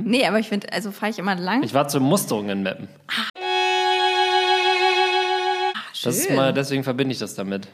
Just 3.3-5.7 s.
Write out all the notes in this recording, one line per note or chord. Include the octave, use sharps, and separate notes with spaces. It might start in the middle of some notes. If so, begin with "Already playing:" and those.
F#4 G#5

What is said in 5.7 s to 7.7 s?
schön. Das ist mal, deswegen verbinde ich das damit.